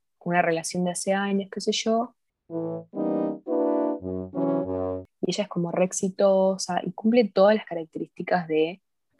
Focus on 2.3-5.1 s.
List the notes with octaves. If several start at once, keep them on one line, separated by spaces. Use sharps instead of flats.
A2 E3
E3 G3 A#3 B3 C#4 D#4
A#3 D4 E4 F#4 B4
F#2
C3 E3 F#3 C#4
F#2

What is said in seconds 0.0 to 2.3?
una relación de hace años, qué sé yo,